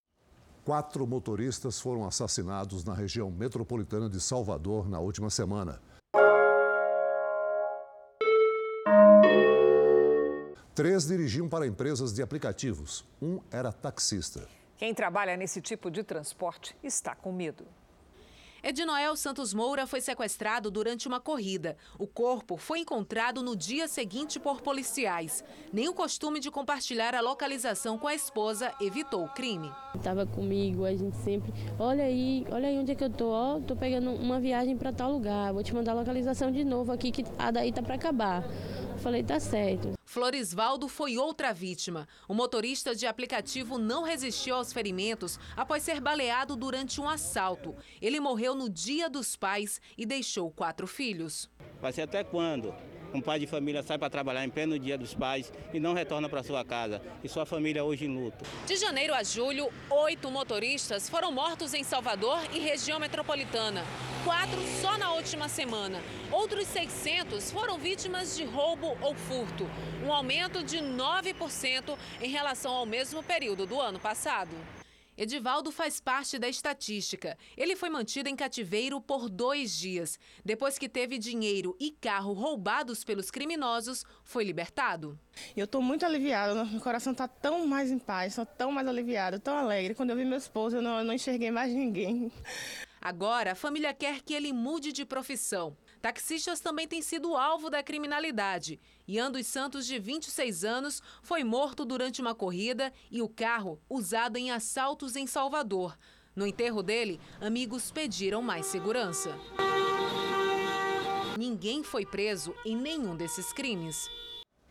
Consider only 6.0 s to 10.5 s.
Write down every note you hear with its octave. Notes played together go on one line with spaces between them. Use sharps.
G#3 C#5 F5
A4
G#3 D#4
D2 F#4